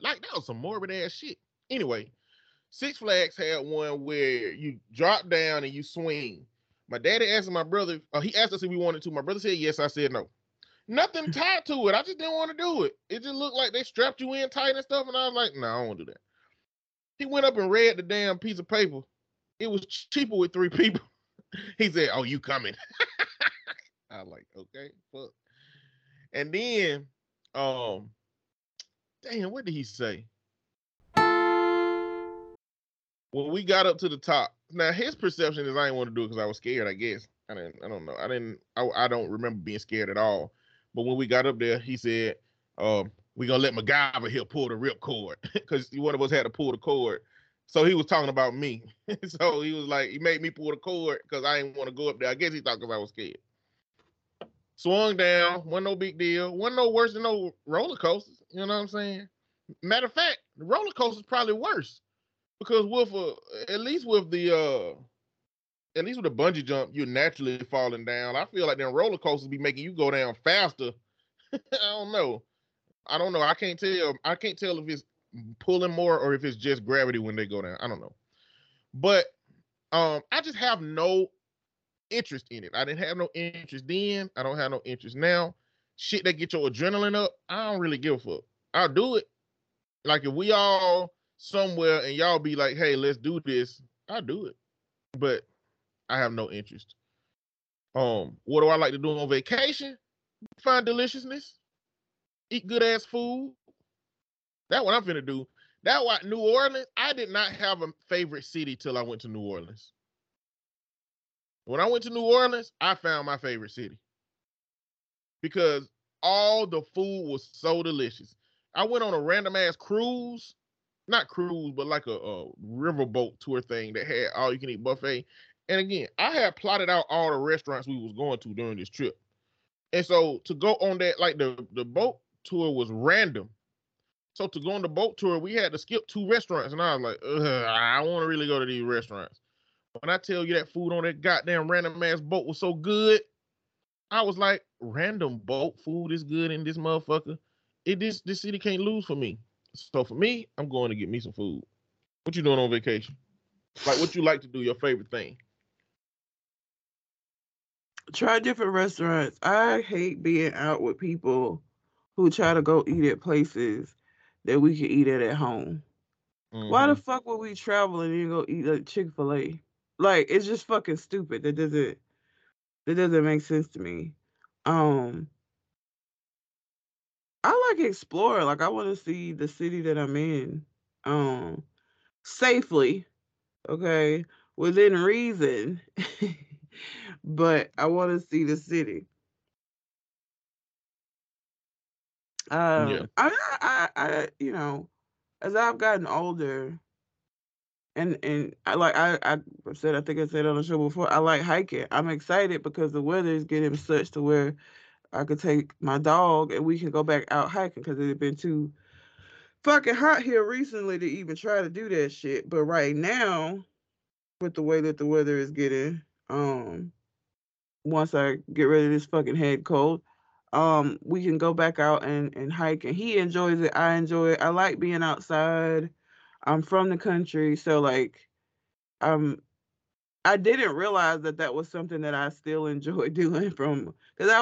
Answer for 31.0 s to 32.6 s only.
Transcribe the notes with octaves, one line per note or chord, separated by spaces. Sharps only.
F4 A4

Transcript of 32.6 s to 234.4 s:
When we got up to the top, now his perception is I didn't want to do it because I was scared. I guess I didn't. I don't know. I didn't. I, I don't remember being scared at all. But when we got up there, he said, um, "We gonna let MacGyver here pull the rip cord because one of us had to pull the cord." So he was talking about me. so he was like, he made me pull the cord because I didn't want to go up there. I guess he thought because I was scared. Swung down, wasn't no big deal. Wasn't no worse than no roller coasters. You know what I'm saying? Matter of fact, the roller coaster's probably worse because with uh, at least with the uh at least with a bungee jump, you're naturally falling down. I feel like them roller coasters be making you go down faster. I don't know. I don't know. I can't tell. I can't tell if it's pulling more or if it's just gravity when they go down. I don't know. But um, I just have no interest in it. I didn't have no interest then. I don't have no interest now. Shit that get your adrenaline up, I don't really give a fuck. I'll do it. Like if we all somewhere and y'all be like, hey, let's do this, I'll do it. But I have no interest. Um, what do I like to do on vacation? Find deliciousness, eat good ass food. That's what I'm finna do. That what New Orleans. I did not have a favorite city till I went to New Orleans. When I went to New Orleans, I found my favorite city because all the food was so delicious. I went on a random ass cruise, not cruise, but like a, a riverboat tour thing that had all you can eat buffet. And again, I had plotted out all the restaurants we was going to during this trip. And so to go on that, like the, the boat tour was random. So to go on the boat tour, we had to skip two restaurants. And I was like, I want to really go to these restaurants. When I tell you that food on that goddamn random ass boat was so good, I was like, random boat food is good in this motherfucker. It this this city can't lose for me. So for me, I'm going to get me some food. What you doing on vacation? Like what you like to do, your favorite thing? Try different restaurants. I hate being out with people who try to go eat at places that we can eat at at home. Mm-hmm. Why the mm-hmm. fuck would we travel and then go eat at Chick Fil A? Like it's just fucking stupid. That doesn't that doesn't make sense to me. Um, I like explore. Like I want to see the city that I'm in, um, safely. Okay, within reason. but I want to see the city. Um, yeah. I, I, I, you know, as I've gotten older, and and I like I I said I think I said on the show before I like hiking. I'm excited because the weather is getting such to where I could take my dog and we can go back out hiking because it had been too fucking hot here recently to even try to do that shit. But right now, with the way that the weather is getting, um, once I get rid of this fucking head cold, um, we can go back out and, and hike. And he enjoys it. I enjoy it. I like being outside. I'm from the country, so like, um, I didn't realize that that was something that I still enjoy doing from because I